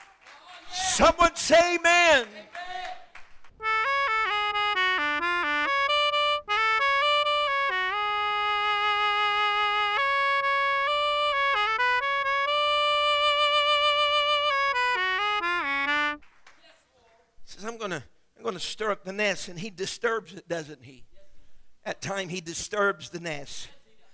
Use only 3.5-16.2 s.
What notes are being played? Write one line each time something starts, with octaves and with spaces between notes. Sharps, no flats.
A4
C#5
A4
F#4
G#4
G#4
F#4
D4
F4
D4
C#5
D5
D5
G#4
A4
C#5
D5
D5
C#5
F#4
G#4
C#5
C#5
D5
C#5
G#4
A4
B4
C#5
C#5
D5
C#5
B4
F#4
G#4
F4
C#4
D4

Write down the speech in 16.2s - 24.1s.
Says, I'm gonna I'm gonna stir up the nest, and he disturbs it, doesn't he? At time he disturbs the nest.